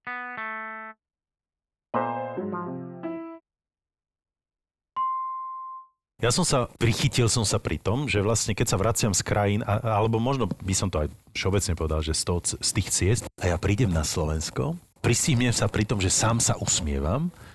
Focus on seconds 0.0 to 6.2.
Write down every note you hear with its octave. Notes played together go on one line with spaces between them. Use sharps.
B3
A3
A#2 B3 A4 B4 C5 D#5
G#2 F#3
F3
C3
E4
C6